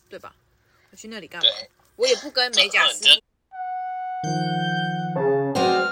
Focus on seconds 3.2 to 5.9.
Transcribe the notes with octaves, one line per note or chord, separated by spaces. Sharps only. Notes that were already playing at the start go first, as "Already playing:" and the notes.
F#5
D#3 F3 G6
C#3 A5
G#3 C4 F#4 B4 C5 D5 G5 F6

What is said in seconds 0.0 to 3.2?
对吧？我去那里干嘛？我也不跟美 甲师傅。